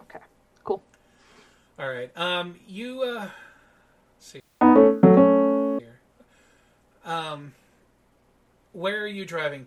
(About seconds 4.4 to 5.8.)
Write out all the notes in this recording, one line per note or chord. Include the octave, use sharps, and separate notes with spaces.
B3 D#4
A3 C#4
F#3 A3
A3 C#4